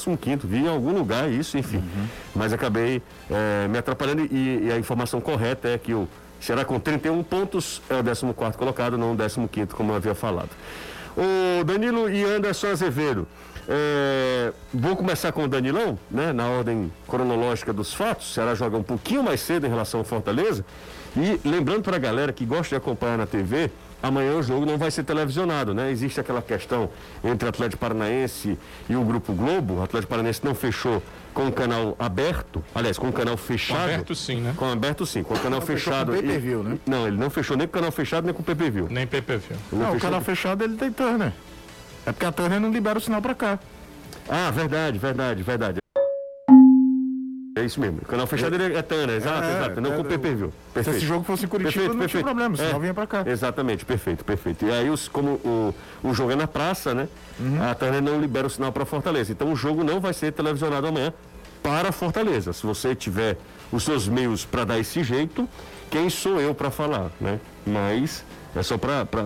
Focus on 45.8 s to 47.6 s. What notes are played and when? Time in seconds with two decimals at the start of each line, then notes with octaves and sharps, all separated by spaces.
45.96 C#5
46.48 C4